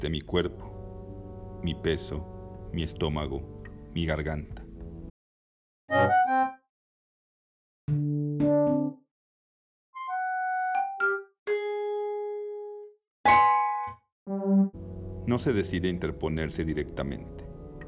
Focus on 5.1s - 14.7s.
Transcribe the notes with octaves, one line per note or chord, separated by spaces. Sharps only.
G2 B2 C#4 D#5
F#5
C4 G5
D3
D4
C4
C6
F#5
G5
G4 F6
G#4
B4 G#5 C6 C#7
G3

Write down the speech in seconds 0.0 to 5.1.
de mi cuerpo, mi peso, mi estómago, mi garganta.